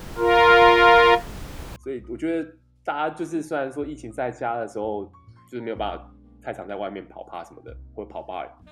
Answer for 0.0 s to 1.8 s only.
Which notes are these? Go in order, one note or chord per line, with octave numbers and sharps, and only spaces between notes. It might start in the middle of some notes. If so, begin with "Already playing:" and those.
F4 A#4